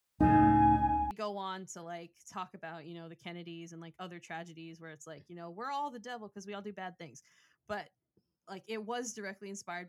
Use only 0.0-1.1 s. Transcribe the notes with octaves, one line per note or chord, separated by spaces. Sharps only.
C#2 A2 C#3 D#4 G#5